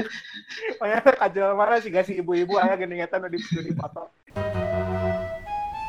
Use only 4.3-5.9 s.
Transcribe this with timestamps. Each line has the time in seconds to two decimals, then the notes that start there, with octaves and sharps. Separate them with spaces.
4.36 G2 D#5
4.52 F#2 D#5
4.63 E5
4.73 F#2
4.92 E5
5.46 G#5
5.72 A5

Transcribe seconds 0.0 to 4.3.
pakai kajal mana sih? Gak sih ibu-ibu ayah geningetan di di foto.